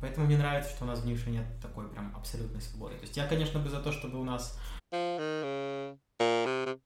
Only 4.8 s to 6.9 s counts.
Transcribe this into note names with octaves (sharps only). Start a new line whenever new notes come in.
F3
D#3
C#3
A#2
C3
C3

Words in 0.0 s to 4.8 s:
Поэтому мне нравится, что у нас в Нише нет такой прям абсолютной свободы. То есть я, конечно, бы за то, чтобы у нас